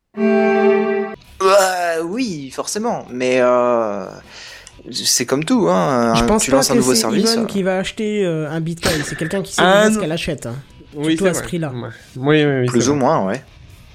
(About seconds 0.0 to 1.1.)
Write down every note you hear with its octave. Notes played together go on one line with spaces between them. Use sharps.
A3 G4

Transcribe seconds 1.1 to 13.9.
Euh, oui, forcément, mais euh, c'est comme tout, hein. Je pense tu pas lances un que nouveau c'est service. Yvonne euh, qui va acheter euh, un bitcoin. C'est quelqu'un qui sait Ah, ce qu'elle achète. hein. Oui Surtout c'est à ce prix-là. Ouais. Oui oui oui. Plus c'est ou vrai. moins, ouais.